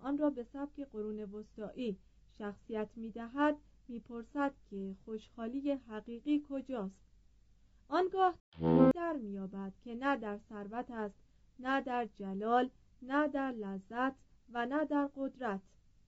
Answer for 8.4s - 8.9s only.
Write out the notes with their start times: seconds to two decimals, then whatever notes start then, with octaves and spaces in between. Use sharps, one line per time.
8.56 E2
8.71 C4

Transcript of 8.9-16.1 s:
در مییابد که نه در ثروت است نه در جلال نه در لذت و نه در قدرت.